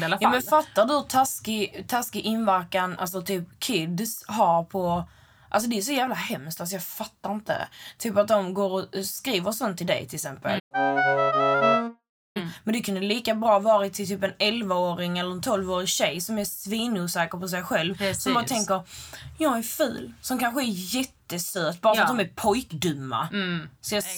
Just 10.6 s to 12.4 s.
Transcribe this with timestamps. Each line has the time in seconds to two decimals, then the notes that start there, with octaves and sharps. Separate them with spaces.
10.74 C#3 G5
10.97 F#5
11.03 C#3
11.17 E5
11.32 C#3 D#5
11.40 E5
11.55 F5
11.61 A#3 E5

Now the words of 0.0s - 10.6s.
i alla fall. Ja men fattar du hur taskig, taskig inverkan alltså typ kids har på Alltså det är så jävla hemskt, alltså jag fattar inte. Typ att de går och skriver sånt till dig till exempel.